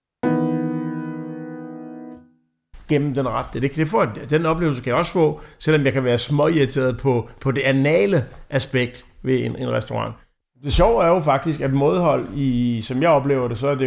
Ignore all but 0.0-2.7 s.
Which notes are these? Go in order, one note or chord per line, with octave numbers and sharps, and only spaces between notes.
D#3 E3 B3